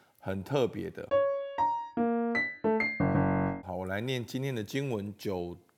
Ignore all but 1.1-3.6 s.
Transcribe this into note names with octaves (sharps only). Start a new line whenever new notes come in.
C#5
A#5
A#3
B6
A3
C7
F#1
F#1